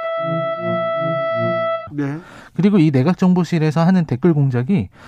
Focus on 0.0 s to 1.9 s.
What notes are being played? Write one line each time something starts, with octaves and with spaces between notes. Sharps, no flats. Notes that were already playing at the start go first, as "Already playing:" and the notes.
Already playing: E5
C#3 E3
A#2 F3 E5
C#3 E3
A#2 F3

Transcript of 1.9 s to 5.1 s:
네. 그리고 이 내각 정보실에서 하는 댓글 공작이